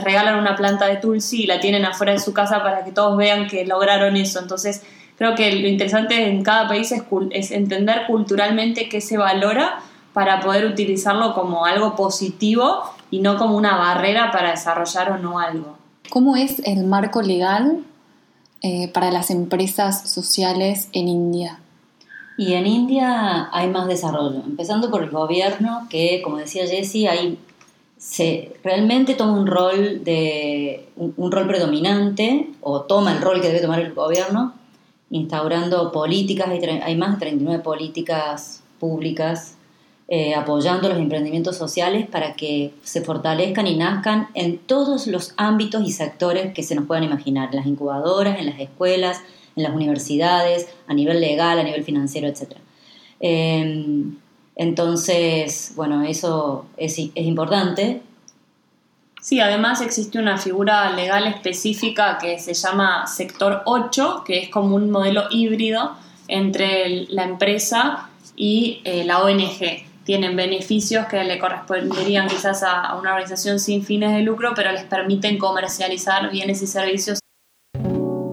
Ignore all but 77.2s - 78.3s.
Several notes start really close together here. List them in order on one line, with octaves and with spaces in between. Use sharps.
C3 A3 F#3 C#4 D4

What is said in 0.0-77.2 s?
regalan una planta de tulsi y la tienen afuera de su casa para que todos vean que lograron eso. Entonces, creo que lo interesante en cada país es, es entender culturalmente qué se valora para poder utilizarlo como algo positivo y no como una barrera para desarrollar o no algo. ¿Cómo es el marco legal eh, para las empresas sociales en India? Y en India hay más desarrollo, empezando por el gobierno, que como decía Jessie, hay se realmente toma un rol de un, rol predominante o toma el rol que debe tomar el gobierno instaurando políticas hay, más de 39 políticas públicas eh, apoyando los emprendimientos sociales para que se fortalezcan y nazcan en todos los ámbitos y sectores que se nos puedan imaginar, en las incubadoras, en las escuelas, en las universidades, a nivel legal, a nivel financiero, etc. Entonces, bueno, eso es, importante. Sí, además existe una figura legal específica que se llama sector 8, que es como un modelo híbrido entre la empresa y eh, la ONG. Tienen beneficios que le corresponderían quizás a, una organización sin fines de lucro, pero les permiten comercializar bienes y servicios